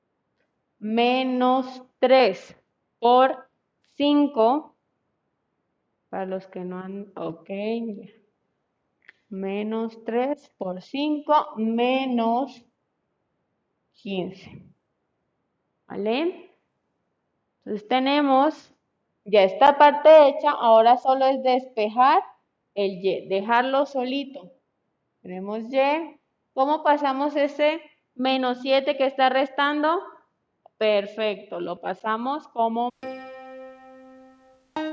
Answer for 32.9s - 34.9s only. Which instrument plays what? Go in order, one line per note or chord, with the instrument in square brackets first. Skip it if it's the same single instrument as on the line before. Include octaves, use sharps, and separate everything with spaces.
[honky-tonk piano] C4
[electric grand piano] D#4 [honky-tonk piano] A#5